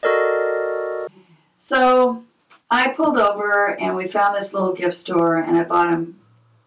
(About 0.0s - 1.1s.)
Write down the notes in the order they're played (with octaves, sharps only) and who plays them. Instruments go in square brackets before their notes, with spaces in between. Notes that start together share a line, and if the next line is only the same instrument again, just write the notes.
[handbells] F#4 A4 A#4 D5 D#5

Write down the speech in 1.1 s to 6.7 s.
So I pulled over, and we found this little gift store, and I bought him